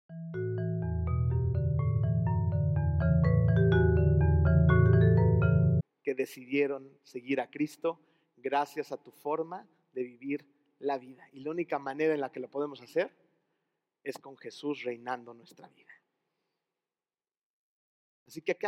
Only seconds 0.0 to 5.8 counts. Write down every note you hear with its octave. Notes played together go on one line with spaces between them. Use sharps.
E3
A2 F#4
E3
E2
B2
F#2 G4
D3
A2
E3
F#2
D3
E2
C#3 E3
A2 B4
E3
G4
E2 F#4
D3
E2
C#3 E3
A2 F#4
G4
E3
A4
F#2 B4
C#3 E3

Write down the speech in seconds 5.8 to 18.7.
que decidieron seguir a Cristo gracias a tu forma de vivir la vida. Y la única manera en la que lo podemos hacer es con Jesús reinando nuestra vida. Así que, ¿qué